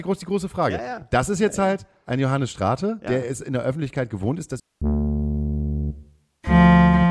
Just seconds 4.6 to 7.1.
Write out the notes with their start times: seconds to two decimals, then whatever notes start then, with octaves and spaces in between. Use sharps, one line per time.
4.82 D2
6.47 D2 F3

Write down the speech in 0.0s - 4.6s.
die, groß, die große Frage. Ja, ja. Das ist jetzt halt ein Johannes Strate, der es in der Öffentlichkeit gewohnt ist, dass